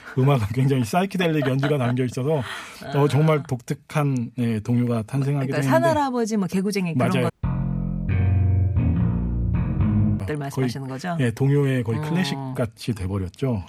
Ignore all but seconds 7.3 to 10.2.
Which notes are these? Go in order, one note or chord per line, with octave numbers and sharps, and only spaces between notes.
F1
F#2 A#2
E2 A#2 A#3 C#4
A#1 F2
F1 D#2
G1 G#2 A3